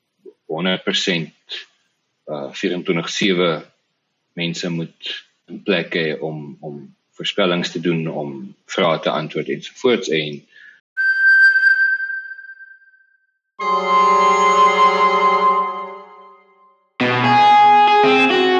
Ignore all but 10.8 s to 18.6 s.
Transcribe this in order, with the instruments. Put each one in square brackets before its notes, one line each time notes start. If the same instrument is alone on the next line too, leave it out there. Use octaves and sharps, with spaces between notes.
[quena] G6
[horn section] F#3 G3 G#4 C6
[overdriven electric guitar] B2
G#4
G#4
C4
F#4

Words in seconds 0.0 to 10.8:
100% uh 24/7 mense moet in plek hê om om voorspellings te doen om vrae te antwoord ensovoorts en